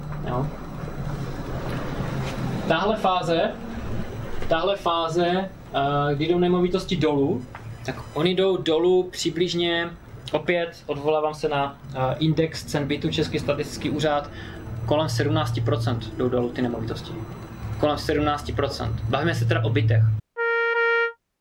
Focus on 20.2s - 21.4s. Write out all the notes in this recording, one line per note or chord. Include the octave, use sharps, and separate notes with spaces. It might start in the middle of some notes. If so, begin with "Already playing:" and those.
A#4
A#4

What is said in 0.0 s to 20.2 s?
Jo? Tahle fáze, tahle fáze, eh, kdy jdou nemovitosti dolů, tak oni jdou dolů přibližně, opět odvolávám se na eh, index cen bytu Český statistický úřad, kolem 17% jdou dolů ty nemovitosti. Kolem 17%. Bavíme se teda o bytech